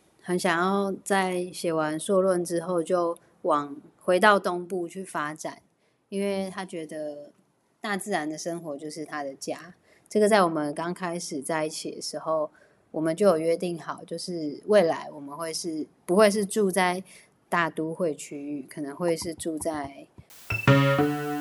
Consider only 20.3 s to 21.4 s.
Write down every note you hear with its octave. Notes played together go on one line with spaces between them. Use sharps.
E7
C#3
D3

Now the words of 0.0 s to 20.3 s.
很想要在写完硕论之后就往回到东部去发展，因为他觉得大自然的生活就是他的家。这个在我们刚开始在一起的时候，我们就有约定好，就是未来我们会是不会是住在大都会区域，可能会是住在